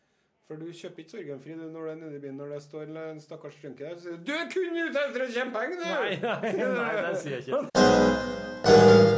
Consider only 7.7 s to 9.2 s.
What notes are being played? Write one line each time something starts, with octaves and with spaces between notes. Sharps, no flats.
B1 B2 G#3 C5
A1 G2 D#3 G#3 F#5
F5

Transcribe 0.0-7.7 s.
For du kjøper ikke Sorgenfri du, når du er nede i byen når det står en stakkars junkie der. Så sier du 'Du er kun ute etter å tjene penger, du!' Nei, nei, nei, det sier jeg ikke.